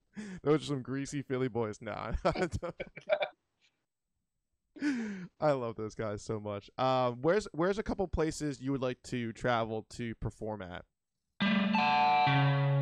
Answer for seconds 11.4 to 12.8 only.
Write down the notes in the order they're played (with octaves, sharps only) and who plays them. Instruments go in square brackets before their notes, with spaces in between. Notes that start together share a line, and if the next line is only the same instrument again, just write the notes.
[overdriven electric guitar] G3 A3
F#5 A5
C#3